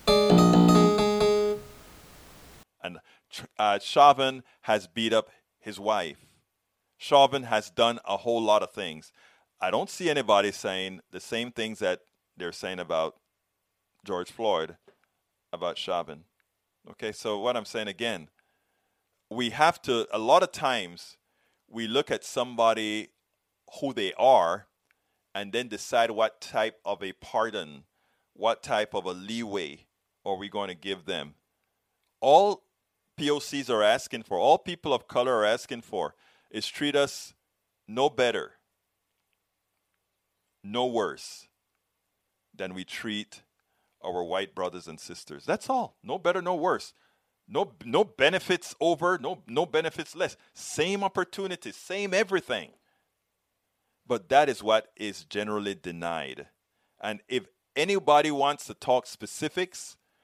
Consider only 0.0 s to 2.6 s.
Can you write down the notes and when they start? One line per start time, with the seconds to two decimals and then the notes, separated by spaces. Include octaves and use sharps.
0.08 G#3 D5
0.30 A#1
0.38 D#5
0.53 A#1
0.69 D#5
0.75 G#3
0.98 G#3
1.21 G#3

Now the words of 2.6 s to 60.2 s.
And uh, Chauvin has beat up his wife. Chauvin has done a whole lot of things. I don't see anybody saying the same things that they're saying about George Floyd about Chauvin. Okay, so what I'm saying again, we have to, a lot of times, we look at somebody who they are and then decide what type of a pardon, what type of a leeway are we going to give them. All POCs are asking for, all people of color are asking for, is treat us no better, no worse than we treat our white brothers and sisters. That's all. No better, no worse. No, no benefits over, no, no benefits less. Same opportunities, same everything. But that is what is generally denied. And if anybody wants to talk specifics,